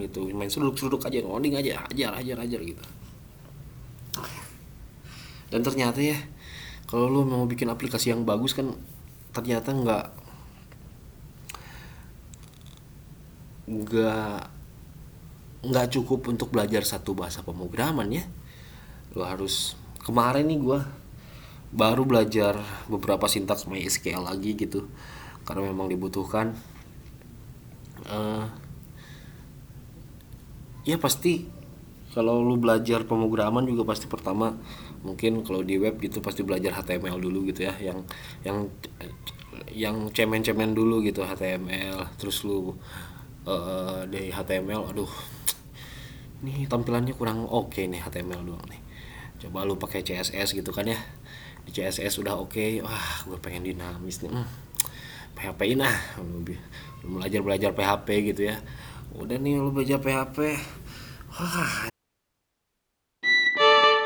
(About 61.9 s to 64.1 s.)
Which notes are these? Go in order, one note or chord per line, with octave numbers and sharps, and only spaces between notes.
B6
A4 D5